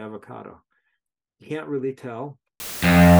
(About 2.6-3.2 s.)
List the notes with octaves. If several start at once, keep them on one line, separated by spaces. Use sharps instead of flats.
F2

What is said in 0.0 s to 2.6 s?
avocado. You can't really tell.